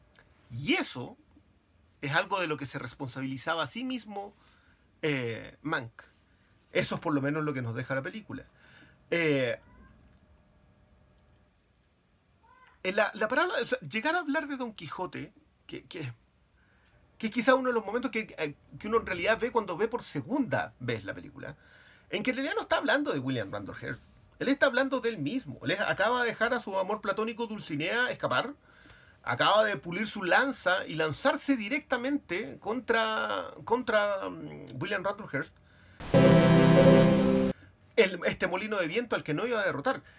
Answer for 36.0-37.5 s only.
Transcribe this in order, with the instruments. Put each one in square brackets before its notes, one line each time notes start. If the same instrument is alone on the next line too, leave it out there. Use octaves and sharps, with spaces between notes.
[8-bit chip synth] C3 E3 [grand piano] G3 C4 G4 C5
[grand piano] G3 C4 G4 C5